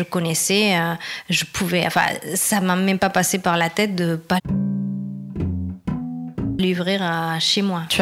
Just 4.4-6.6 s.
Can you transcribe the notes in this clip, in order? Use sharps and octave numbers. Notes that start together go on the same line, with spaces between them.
C#3 G3
F2 F#3
E3 B3
D#1 A1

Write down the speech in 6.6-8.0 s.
l'ouvrir chez moi. Tu